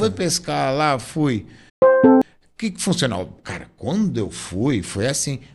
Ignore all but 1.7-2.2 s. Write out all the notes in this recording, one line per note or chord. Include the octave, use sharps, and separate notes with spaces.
C5
C4 A4